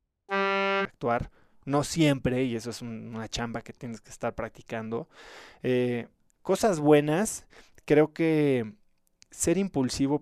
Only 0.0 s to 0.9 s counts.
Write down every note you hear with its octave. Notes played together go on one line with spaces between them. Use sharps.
G3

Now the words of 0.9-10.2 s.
actuar. No siempre, y eso es un- una chamba que tienes que estar practicando. Eh, cosas buenas, creo que ser impulsivo